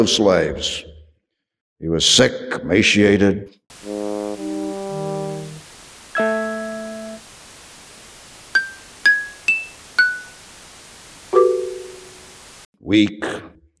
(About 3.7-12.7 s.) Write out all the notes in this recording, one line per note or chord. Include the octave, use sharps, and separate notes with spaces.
G#2
G3 D#4
D#3
A3 E5 E6 G#6
G6
G#6
E7
F#6
F#4 G4 A4 B4 D6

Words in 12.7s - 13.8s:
weak, He